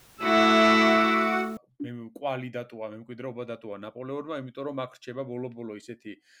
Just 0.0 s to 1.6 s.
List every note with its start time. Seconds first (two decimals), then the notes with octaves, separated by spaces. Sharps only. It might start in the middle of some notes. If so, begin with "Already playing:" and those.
0.22 A3 E4 F#4 F#5 D6 E6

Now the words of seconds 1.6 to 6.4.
მე კვალი დატოა, მემკვიდრეობა დატოა ნაპოლეონმა, იმიტომ რომ აქ რჩება ბოლო-ბოლო ისეთი